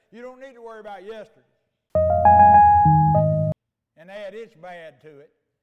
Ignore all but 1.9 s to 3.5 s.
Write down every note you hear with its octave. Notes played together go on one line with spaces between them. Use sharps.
F2 D#5
F5
F2 G#5
G#5
D#2 G#5
D#3
G#2 D#5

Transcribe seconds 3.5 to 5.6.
and add its bad to it.